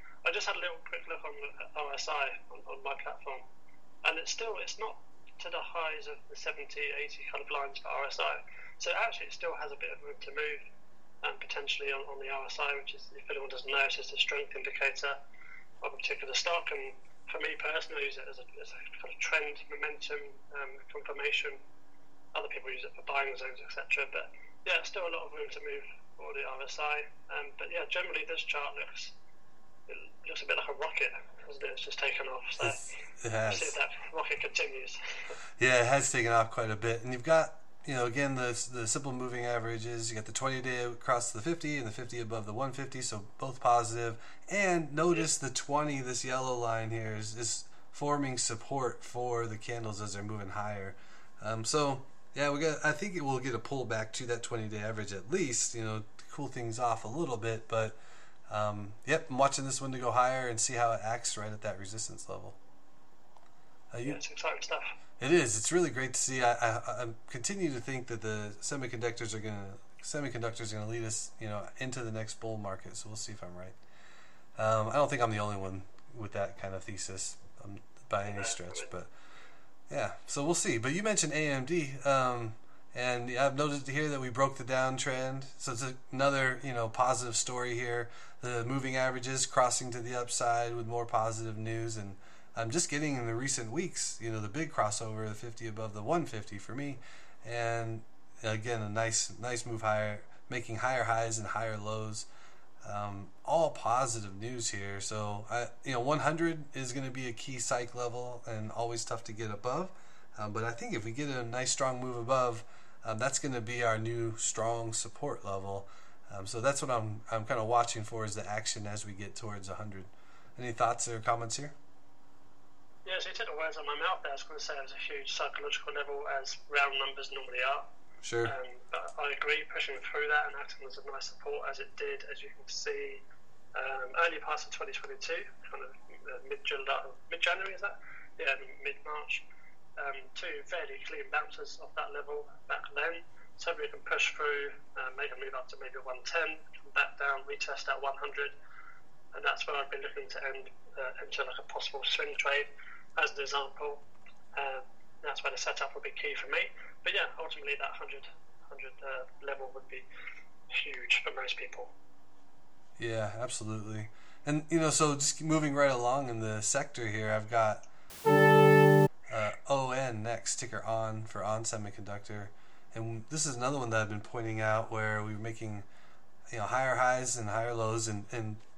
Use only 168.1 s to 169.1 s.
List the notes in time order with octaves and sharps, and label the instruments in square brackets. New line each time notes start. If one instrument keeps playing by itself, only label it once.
[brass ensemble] D3 G3 A4